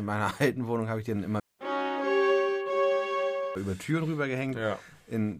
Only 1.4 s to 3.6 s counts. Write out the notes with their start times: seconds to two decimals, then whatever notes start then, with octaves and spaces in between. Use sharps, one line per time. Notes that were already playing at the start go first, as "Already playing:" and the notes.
1.63 C#4 D#4 F#4
2.01 G4 C#5
2.67 G4 C#5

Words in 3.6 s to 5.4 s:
über Türen rüber gehängt. Ja. In